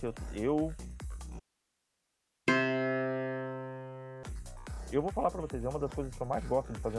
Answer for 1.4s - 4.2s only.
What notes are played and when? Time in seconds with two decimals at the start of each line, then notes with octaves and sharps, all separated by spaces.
2.48 C3 C5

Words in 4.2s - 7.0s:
eu vou falar para vocês, é uma das coisas que eu mais gosto de fazer